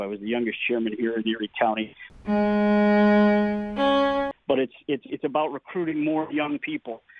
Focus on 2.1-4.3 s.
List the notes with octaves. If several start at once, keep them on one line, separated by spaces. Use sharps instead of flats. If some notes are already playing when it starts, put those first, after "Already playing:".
G#3
C#4